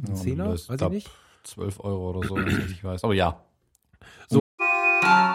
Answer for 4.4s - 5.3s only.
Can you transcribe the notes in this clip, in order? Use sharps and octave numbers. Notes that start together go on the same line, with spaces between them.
F4 G4 D#7
F#3 C#4 A5 F6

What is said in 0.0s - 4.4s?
ein Zehner, weiß ich nicht. 12 Euro oder so, wenn ich weiß. Aber ja, so